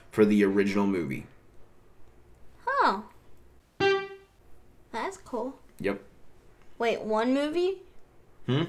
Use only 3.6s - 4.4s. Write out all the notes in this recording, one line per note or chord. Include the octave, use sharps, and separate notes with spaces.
G4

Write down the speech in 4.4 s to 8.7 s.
That's cool. Yep. Wait, one movie? Hmm?